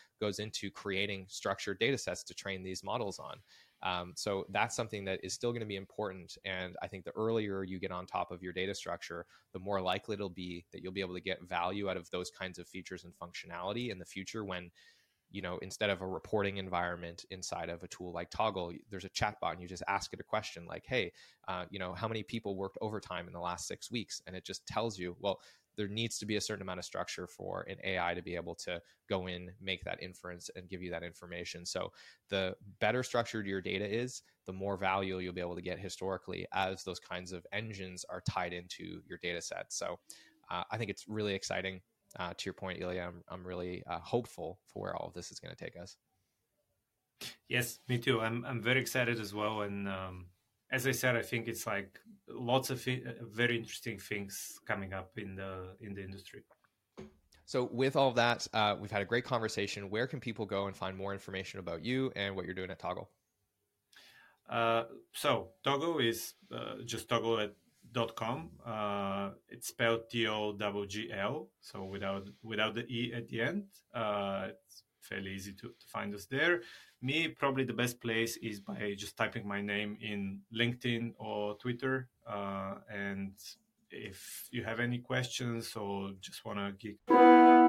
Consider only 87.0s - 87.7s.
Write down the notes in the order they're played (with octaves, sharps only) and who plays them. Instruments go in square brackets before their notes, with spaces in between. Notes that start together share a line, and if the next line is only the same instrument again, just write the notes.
[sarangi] B3 [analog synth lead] E4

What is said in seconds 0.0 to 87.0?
goes into creating structured data sets to train these models on. Um, so that's something that is still going to be important. And I think the earlier you get on top of your data structure, the more likely it'll be that you'll be able to get value out of those kinds of features and functionality in the future when you know instead of a reporting environment inside of a tool like Toggl, there's a chatbot and you just ask it a question like hey uh, you know how many people worked overtime in the last six weeks and it just tells you well there needs to be a certain amount of structure for an AI to be able to go in, make that inference, and give you that information. So the better structured your data is, the more value you'll be able to get historically as those kinds of engines are tied into your data set. So uh, I think it's really exciting. Uh, to your point, Ilia, I'm, I'm really uh, hopeful for where all of this is going to take us. Yes, me too. I'm I'm very excited as well, and um, as I said, I think it's like lots of very interesting things coming up in the in the industry. So, with all of that, uh, we've had a great conversation. Where can people go and find more information about you and what you're doing at Toggl? Uh, so, Toggl is uh, just toggl.com. Uh, it's spelled T O W G L, so without without the e at the end. Uh, it's fairly easy to, to find us there me probably the best place is by just typing my name in linkedin or twitter uh, and if you have any questions or just want to geek